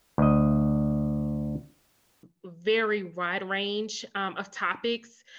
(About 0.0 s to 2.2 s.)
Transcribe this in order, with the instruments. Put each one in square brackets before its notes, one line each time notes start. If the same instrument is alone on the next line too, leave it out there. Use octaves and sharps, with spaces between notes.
[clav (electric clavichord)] D2 D#5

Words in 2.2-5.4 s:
very wide range um, of topics,